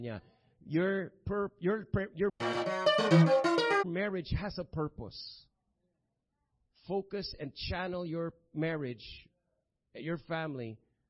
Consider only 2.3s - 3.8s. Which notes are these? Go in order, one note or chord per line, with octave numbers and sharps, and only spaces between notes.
A2
A2
F#3
D5
G#3
D#3
C4
E4
A#4
G4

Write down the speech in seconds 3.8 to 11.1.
marriage has a purpose. Focus and channel your marriage, your family,